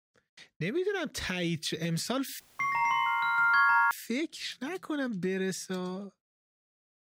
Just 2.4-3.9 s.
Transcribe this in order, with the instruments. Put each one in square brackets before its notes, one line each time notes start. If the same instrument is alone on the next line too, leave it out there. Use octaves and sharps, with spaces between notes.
[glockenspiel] C#6 C7
A#5 A#6
C7
C6
F6
F6
F6
C#6 G#6
A#5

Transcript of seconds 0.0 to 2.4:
نمی‌دونم تایید امسال